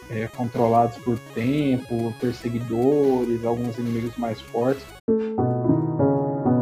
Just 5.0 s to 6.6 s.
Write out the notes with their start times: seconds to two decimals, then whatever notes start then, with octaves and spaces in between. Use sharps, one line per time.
5.08 A3
5.38 B2 B3
5.64 E4
5.68 D#3 D#4
5.99 C#3 C#4
6.45 B2 B3